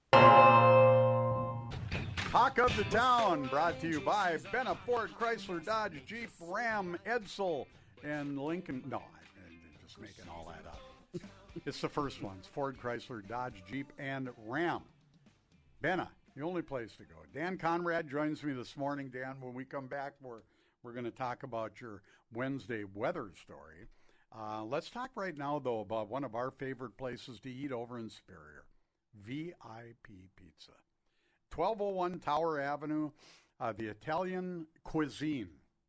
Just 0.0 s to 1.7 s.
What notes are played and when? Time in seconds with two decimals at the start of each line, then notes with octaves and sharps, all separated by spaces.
0.13 A#2 C5